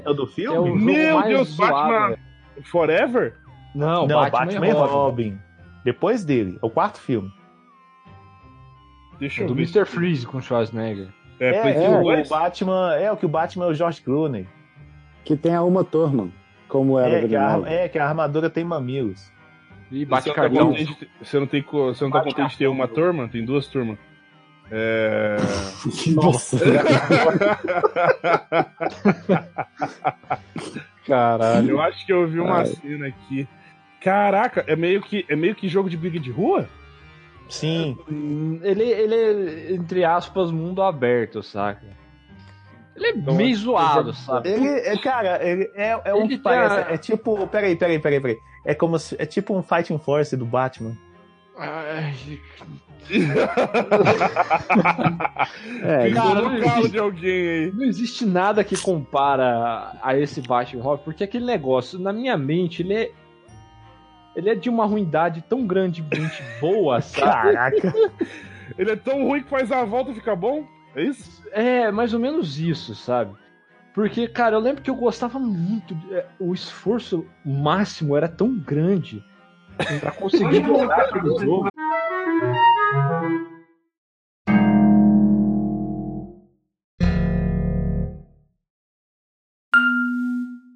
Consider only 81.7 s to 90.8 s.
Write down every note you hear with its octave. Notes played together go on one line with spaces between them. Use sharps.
D#4
E5
F#4
E4
B2
A#5
G#4
C#3
E3
E4
F1 G3 G#3 D#4 F5 C#7
D1 F3
B3 F6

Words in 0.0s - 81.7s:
É o do É o filme? Meu Deus, zoado, Batman velho. Forever? Não, Não, Batman, Batman, e e Robin. Robin. Depois dele, é o quarto filme. Deixa É eu do ver. Mr. Freeze com Schwarzenegger. É, É, é, 2? o Batman, é o que o Batman é o George Clooney. Que tem a Uma Thurman, como era É que, a, é que a armadura tem mamilos. E Você bate não tá cartão. contente de- Você não, tem, você não tá contente de ter uma turma? Tem duas turmas. É... Nossa. Caralho. Eu acho que eu vi uma Ai. cena aqui. Caraca, é meio que, é meio que jogo de briga de rua? Sim. Hum, Ele, ele é, entre aspas, mundo aberto, saca? Ele é Então, meio zoado, sabe? Ele, é, cara, ele é, é um Ele parece. tá- É tipo. Peraí, peraí, peraí, peraí. É como se, É tipo um Fighting Force do Batman. Ai, É, cara, não existe. de alguém aí. Não existe nada que compara a esse Batman Robin, porque aquele negócio, na minha mente, ele é. Ele é de uma ruindade tão grandemente boa, sabe? Caraca. Ele é tão ruim que faz a volta e fica bom? É isso? É, mais ou menos isso, sabe? Porque, cara, eu lembro que eu gostava muito. de- é, O esforço máximo era tão grande pra conseguir jogar aquele jogo.